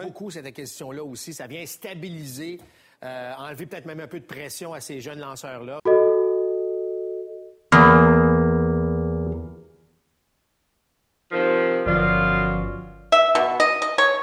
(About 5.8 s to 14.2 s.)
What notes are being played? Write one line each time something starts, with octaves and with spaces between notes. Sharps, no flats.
F#4 A4 D#5
E2 A#3
C3 D#3 F3
G1 F#2 B2 F3 F4 D5
E5
B2
D#5
D#5
C#5